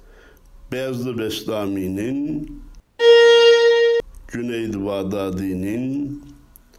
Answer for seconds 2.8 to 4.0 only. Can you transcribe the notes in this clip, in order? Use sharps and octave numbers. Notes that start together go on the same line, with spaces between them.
A#4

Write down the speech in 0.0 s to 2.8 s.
Beyazlı Bestami'nin,